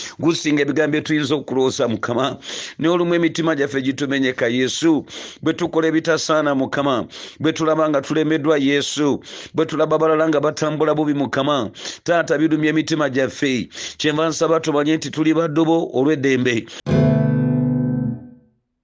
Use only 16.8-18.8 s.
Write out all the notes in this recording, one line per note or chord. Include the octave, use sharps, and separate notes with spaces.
D2 B2 A3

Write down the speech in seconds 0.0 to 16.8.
gusinga ebigambo byetuyinza okuloosa mukama. Naye olumu emitima gyaffe gitumenyeka yesu. Bwe tukola ebitasaana mukama. Bwe tulaba nga tulemeddwa yesu. Bwe tulaba balala nga batambula bubi mukama. Taata birumya emitima gyaffe kyenva nsaba tumanye nti tuli baddobo olw'eddembe